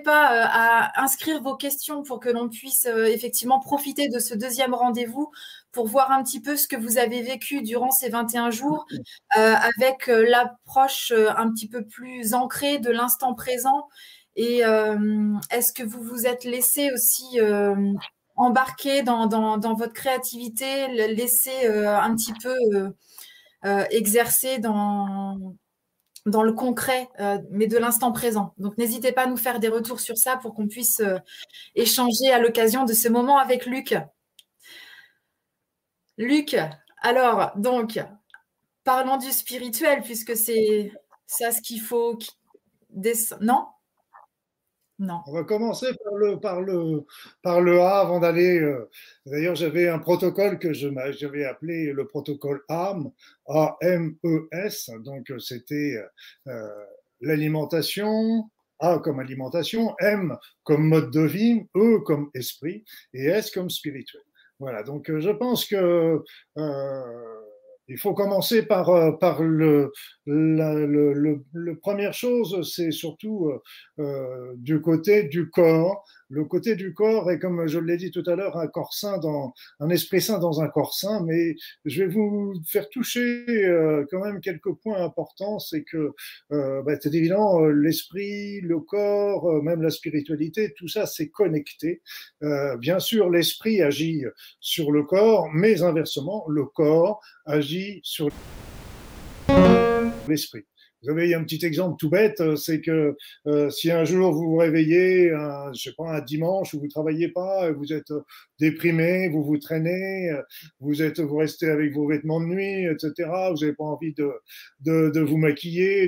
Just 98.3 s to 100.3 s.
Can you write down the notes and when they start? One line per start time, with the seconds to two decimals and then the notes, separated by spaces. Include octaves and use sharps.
99.49 C#4
99.57 F#3
99.65 A#3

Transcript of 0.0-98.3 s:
pas euh, à inscrire vos questions pour que l'on puisse euh, effectivement profiter de ce deuxième rendez-vous pour voir un petit peu ce que vous avez vécu durant ces 21 jours euh, avec l'approche un petit peu plus ancrée de l'instant présent. Et est-ce que vous vous êtes laissé aussi embarquer dans, dans, dans, votre créativité, laisser un petit peu euh, exercer dans, dans le concret, euh, mais de l'instant présent. Donc n'hésitez pas à nous faire des retours sur ça pour qu'on puisse euh, échanger à l'occasion de ce moment avec Luc. Luc, alors, donc, parlons du spirituel, puisque c'est ça ce qu'il faut. Non? On va commencer par le, par le, par le A avant d'aller. Euh, d'ailleurs, j'avais un protocole que j'avais appelé le protocole AMES, A-M-E-S. Donc, c'était euh, l'alimentation, A comme alimentation, M comme mode de vie, E comme esprit et S comme spirituel. Voilà. Donc, euh, je pense que il faut commencer par, euh, par le, la le, première chose, c'est surtout euh, euh, du côté du corps. Le côté du corps est, comme je l'ai dit tout à l'heure, un corps sain dans un esprit sain dans un corps sain. Mais je vais vous faire toucher euh, quand même quelques points importants. C'est que euh, bah, c'est évident, l'esprit, le corps, même la spiritualité, tout ça c'est connecté. bien sûr, l'esprit agit sur le corps, mais inversement, le corps agit sur